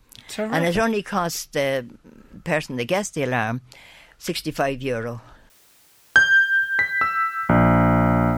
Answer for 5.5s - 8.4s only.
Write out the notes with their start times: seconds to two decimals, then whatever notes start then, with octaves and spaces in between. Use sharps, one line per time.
6.16 G6
6.79 B6
7.01 E6
7.49 A#1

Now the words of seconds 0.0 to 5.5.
Terrific. And it only costs the person that gets the alarm sixty-five euro